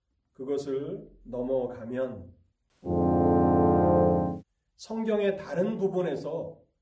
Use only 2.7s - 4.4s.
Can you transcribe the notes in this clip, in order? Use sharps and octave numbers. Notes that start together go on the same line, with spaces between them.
F2 G#2 D3 F3 C4